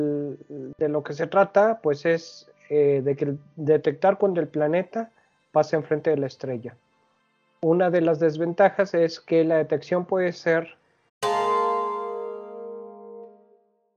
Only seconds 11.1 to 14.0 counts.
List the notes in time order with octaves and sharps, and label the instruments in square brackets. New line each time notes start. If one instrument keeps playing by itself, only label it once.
[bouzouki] G#3 A#3 A5